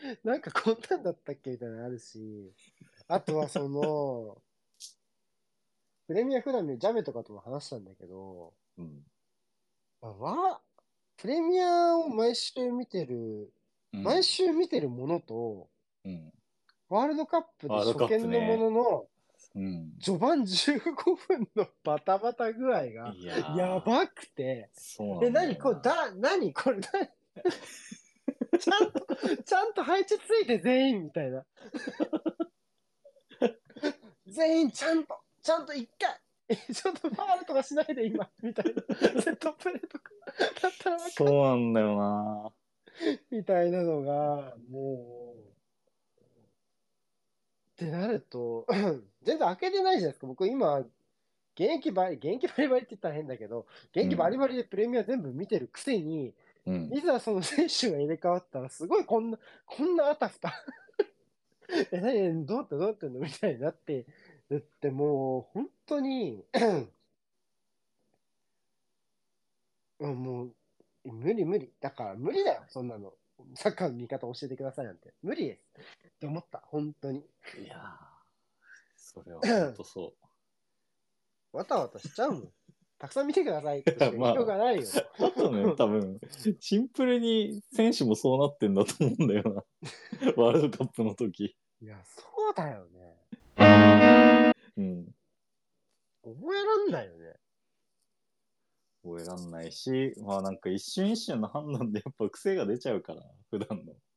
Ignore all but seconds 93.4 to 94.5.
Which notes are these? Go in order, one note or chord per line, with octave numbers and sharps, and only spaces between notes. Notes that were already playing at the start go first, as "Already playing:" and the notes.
G#2 A3 D#4
A#3 B3 D#4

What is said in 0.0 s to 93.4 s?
なんかこんなんだったっけ？みたいなのあるし、あとはその、プレミア普段見るジャベとかとも話したんだけど、うん。まあわ、プレミアを毎週見てる、うん毎週見てるものと、うん。ワールドカップでワールドカップね初見のものの、うん。序盤15分のバタバタ具合が、いやーやばくて、そうなんだよえ、ななにこれ、だ、なにこれ、な ちゃんと、ちゃんと配置ついて全員みたいな。全員ちゃんと、ちゃんと一回、 え、ちょっとファールとかしないで今、 みたいな。セットプレーとか、だったらわかそうなんだよなみたいなのが、もう、ってなると、全然開けてないじゃないですか。僕今、現役バリ、現役バリバリって言ったら変だけど、現役バリバリでプレミア全部見てるくせに、うん。いざその選手が入れ替わったら、すごいこんな、こんなあたふた。え、何、どうやってどうやってんの？みたいになって、だってもう、本当に、うん もう、無理無理。だから無理だよ、そんなの。サッカーの見方教えてくださいなんて。無理です。って思った、本当に。いやーそれは 本当そわたわたしちゃうもん。たくさん見てくださいって 言うがないよ。う。あとね、多分、シンプルに選手もそうなってんだと思うんだよな。ワールドカップの時。いや、そうだよね。